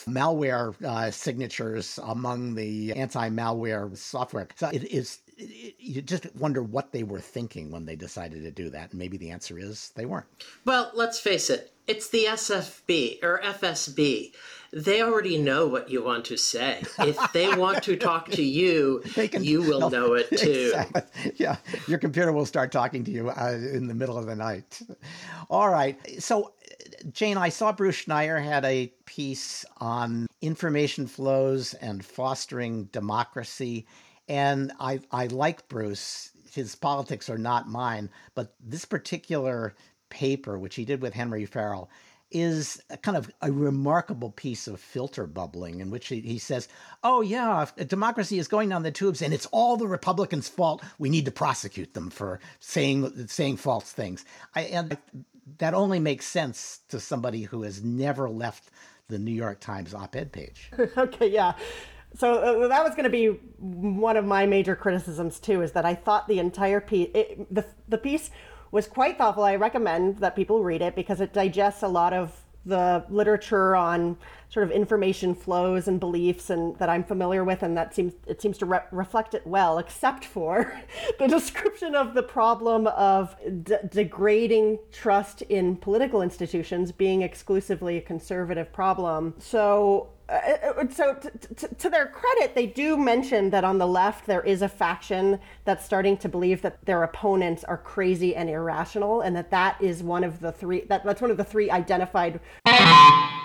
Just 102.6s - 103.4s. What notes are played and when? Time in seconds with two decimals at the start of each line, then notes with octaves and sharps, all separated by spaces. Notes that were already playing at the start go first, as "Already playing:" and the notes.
102.66 A#3
102.73 B3
102.79 G3
102.85 E3
102.91 D3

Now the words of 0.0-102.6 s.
malware uh, signatures among the anti-malware software. So it is you just wonder what they were thinking when they decided to do that. And maybe the answer is they weren't. Well, let's face it, it's the SFB or FSB. They already know what you want to say. If they want to talk to you, can, you will no, know it too. Exactly. Yeah, your computer will start talking to you uh, in the middle of the night. All right. So, Jane, I saw Bruce Schneier had a piece on information flows and fostering democracy. And I, I like Bruce. His politics are not mine, but this particular paper, which he did with Henry Farrell, is a kind of a remarkable piece of filter bubbling in which he, he says, Oh, yeah, democracy is going down the tubes and it's all the Republicans' fault. We need to prosecute them for saying, saying false things. I, and that only makes sense to somebody who has never left the New York Times op ed page. okay, yeah so uh, that was going to be one of my major criticisms too is that i thought the entire piece it, the, the piece was quite thoughtful. I recommend that people read it because it digests a lot of the literature on sort of information flows and beliefs and that I'm familiar with and that seems it seems to re- reflect it well except for the description of the problem of d- degrading trust in political institutions being exclusively a conservative problem. So uh, uh, so t- t- to their credit they do mention that on the left there is a faction that's starting to believe that their opponents are crazy and irrational and that that is one of the three that, that's one of the three identified